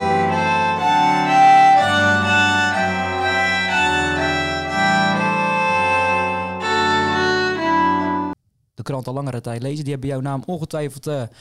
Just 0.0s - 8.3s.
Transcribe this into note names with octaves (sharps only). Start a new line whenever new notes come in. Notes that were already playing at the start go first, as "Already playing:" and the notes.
Already playing: F#2 E3 A3 C4 G4 B4
A4 C5
D3 F#3 C4 F#5 A5
E5 G5
G2 F#3 A3 D4 D5 F#5
F#5 A5
F#2 F#3 C4 E5 G5
E5 G5
E2 D3 F#3 F#5 A5
E5 G5
A2 E3 G3 D4 E5 G5
A4 C5
F#2 F#3 C4
F#2 D3 A3 F#4 A4
F#4
F#2 F#3 B3 D4 E4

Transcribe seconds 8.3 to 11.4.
de krant al langere tijd lezen, die hebben jouw naam ongetwijfeld